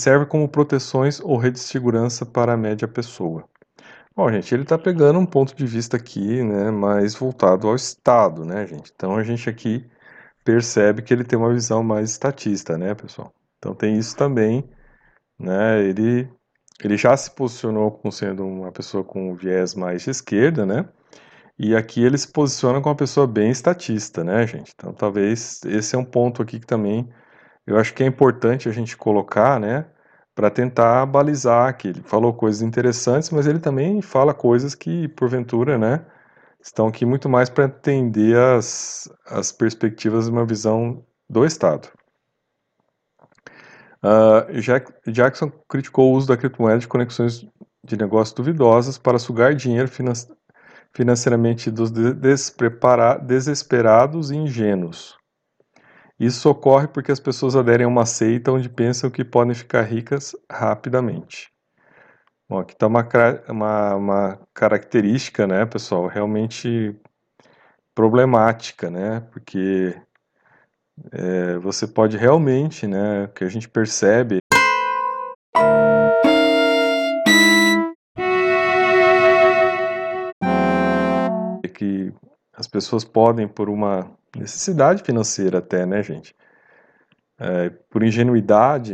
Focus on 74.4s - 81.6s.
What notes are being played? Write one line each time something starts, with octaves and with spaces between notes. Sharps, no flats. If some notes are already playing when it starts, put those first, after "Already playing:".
B4 C5
D2 A2 A#4 E5 B5
C#4 D#4 A#4 F5
G#3 D#4 E4 B6
F#4 E5
E2 F#3 A3 C4 G5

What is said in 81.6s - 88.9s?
é que as pessoas podem, por uma necessidade financeira até, né, gente, é, por ingenuidade,